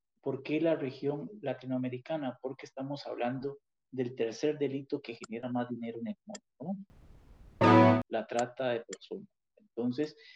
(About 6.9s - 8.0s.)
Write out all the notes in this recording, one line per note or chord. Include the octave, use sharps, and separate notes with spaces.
A2 F#3 B3 E4